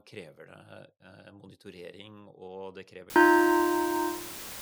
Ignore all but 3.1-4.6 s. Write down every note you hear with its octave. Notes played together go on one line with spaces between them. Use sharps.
D#4 F4 A#5 G6